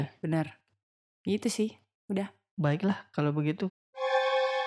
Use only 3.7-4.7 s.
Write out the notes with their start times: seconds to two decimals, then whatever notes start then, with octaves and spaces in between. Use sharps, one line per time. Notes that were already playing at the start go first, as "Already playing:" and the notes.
3.93 C5 G5 G#5 C#6 G#6 A6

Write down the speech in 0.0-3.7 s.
ya benar. Itu sih. Baiklah, kalau begitu